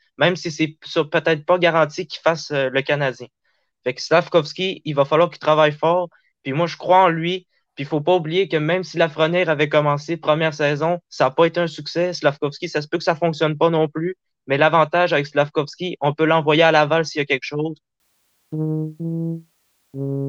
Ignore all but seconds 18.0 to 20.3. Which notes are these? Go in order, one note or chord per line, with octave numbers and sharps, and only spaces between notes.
D#3
E3
C#3